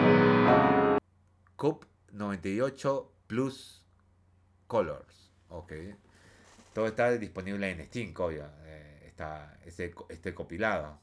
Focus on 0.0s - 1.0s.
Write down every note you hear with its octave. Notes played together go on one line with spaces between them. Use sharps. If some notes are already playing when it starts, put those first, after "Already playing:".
Already playing: A#1 G#2 D#3 F#3 B3
F2 C#3 G#3 D#4 F#4